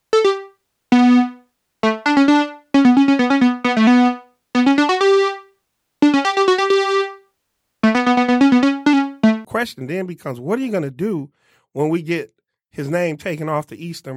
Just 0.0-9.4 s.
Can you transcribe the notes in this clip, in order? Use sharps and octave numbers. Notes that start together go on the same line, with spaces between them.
A4
G4
B3
A3
D4
C#4
D4
C#4
B3
C#4
C#4
B3
C#4
B3
B3
A3
B3
B3
C#4
D4
F#4
G4
D4
C#4
G4
G4
F#4
G4
G4
A3
B3
B3
B3
B3
C#4
B3
C#4
D4
C#4
A3